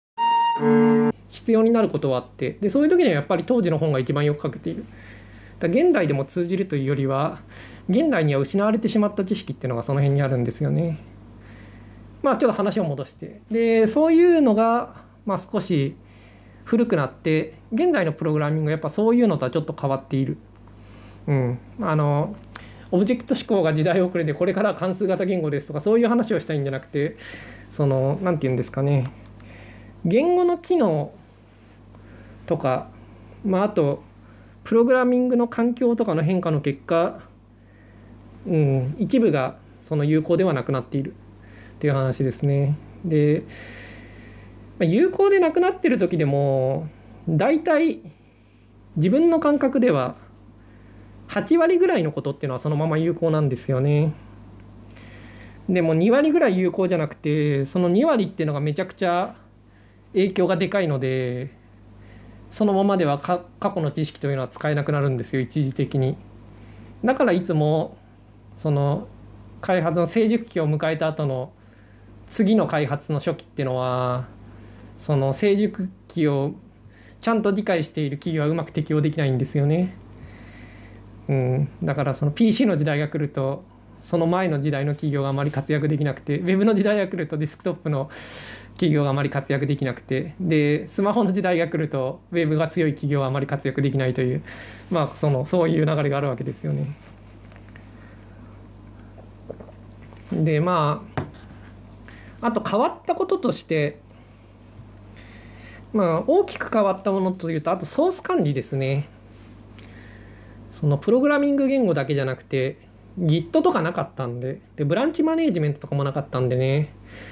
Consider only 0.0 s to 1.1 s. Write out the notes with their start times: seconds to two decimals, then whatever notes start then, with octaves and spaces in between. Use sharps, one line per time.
0.19 A#5
0.58 D3 A#3